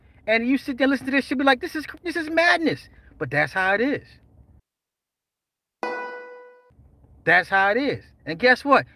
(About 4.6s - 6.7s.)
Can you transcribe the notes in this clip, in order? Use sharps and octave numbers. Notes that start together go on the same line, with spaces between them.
B4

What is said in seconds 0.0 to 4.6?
and you sit there and listen to this shit, be like, this is this is madness. But that's how it is.